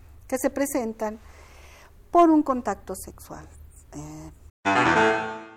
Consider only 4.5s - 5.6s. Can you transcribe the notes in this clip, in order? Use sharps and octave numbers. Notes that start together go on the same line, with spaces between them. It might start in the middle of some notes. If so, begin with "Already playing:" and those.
G2
B2
E2
A2